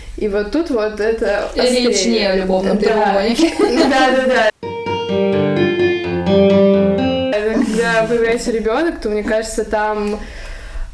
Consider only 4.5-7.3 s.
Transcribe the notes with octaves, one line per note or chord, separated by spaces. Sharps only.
A#4
A#4
G3
D3
F4
F4
F2
G3
G3
F2
C4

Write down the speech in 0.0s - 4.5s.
И вот тут вот это не о любовном треугольнике. Да, да, да.